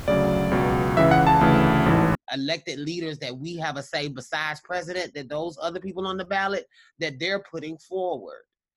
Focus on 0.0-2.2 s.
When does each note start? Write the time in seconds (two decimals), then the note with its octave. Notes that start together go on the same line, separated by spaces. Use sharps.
0.07 D2 C#3 F#3 D5
0.51 C#2 B2 F#3
0.97 C#2 C#3 E3 E5
1.11 F#5
1.27 A5
1.41 D2 C#3 E3
1.86 A1 G#2 E3